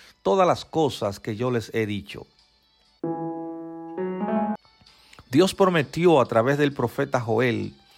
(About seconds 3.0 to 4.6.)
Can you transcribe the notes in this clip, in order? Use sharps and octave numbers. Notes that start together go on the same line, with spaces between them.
E3
F#3
G#3
A3
G#3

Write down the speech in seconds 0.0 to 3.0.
todas las cosas que yo les he dicho.